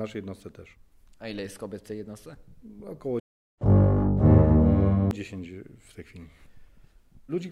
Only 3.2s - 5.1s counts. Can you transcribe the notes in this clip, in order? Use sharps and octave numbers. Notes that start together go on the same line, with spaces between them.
G1
D#2 G#2
G2